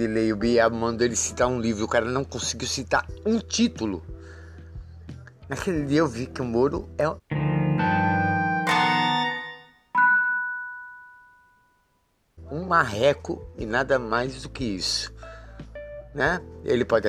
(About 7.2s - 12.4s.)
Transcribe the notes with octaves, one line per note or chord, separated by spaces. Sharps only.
D2 D#3 F3
G2 B4 G5 A5
B3 C4 B4 F#5 A5 A#5 C6 A6
B5 F#6